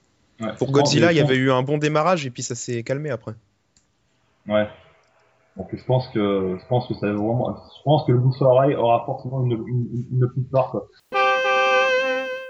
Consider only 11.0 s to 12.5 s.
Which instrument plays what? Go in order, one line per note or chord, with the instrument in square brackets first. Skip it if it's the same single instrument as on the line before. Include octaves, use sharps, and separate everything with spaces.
[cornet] G4 [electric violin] C5
[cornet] G4
C4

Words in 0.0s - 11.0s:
Ouais, Pour Godzilla, il y avait eu un bon démarrage et puis ça s'est calmé après. Ouais. Donc je pense que je pense que ça vraiment je pense que le bouche à oreille aura forcément une une, une, petite part quoi.